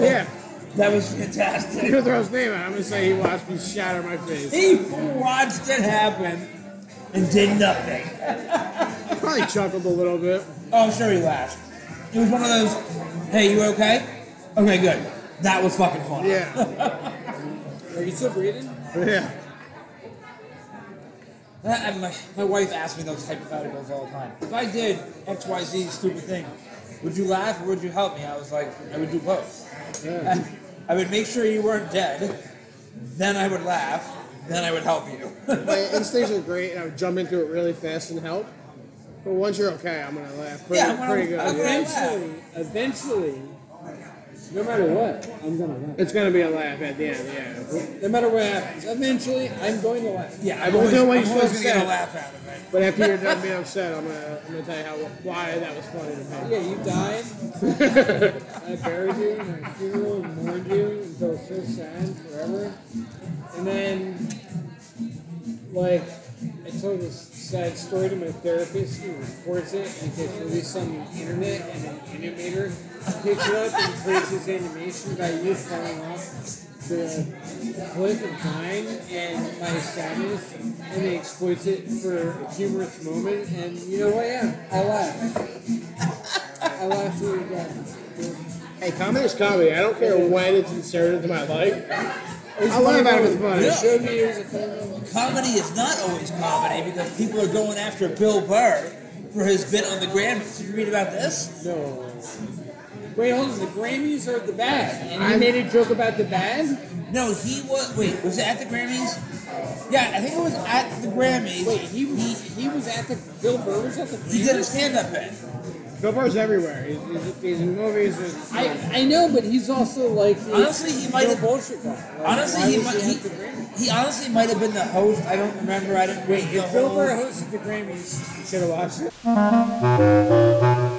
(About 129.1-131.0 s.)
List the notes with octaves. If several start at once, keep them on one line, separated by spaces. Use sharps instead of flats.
A#3
G#3
A#3
B2
G#2
A#2
B2
B2